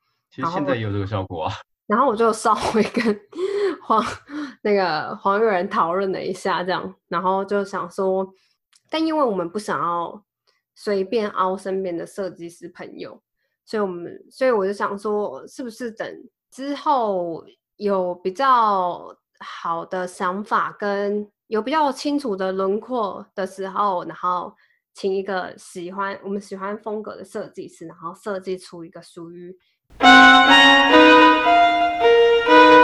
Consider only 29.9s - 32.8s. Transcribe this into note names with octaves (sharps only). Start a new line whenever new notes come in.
C4 F#5
C#4 A#5
D#4 B4
F5
A#4
D#4 B4